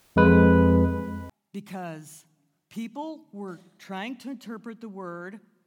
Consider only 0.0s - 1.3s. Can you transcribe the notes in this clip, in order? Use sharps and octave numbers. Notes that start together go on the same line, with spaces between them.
F2 G#3 B4